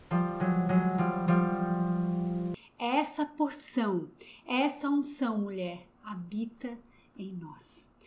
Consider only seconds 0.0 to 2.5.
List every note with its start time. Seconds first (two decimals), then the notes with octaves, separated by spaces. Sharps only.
0.11 F3 G3
0.40 F#3 G#3
0.69 F#3 G#3
0.98 F3 G3
1.28 F3 G3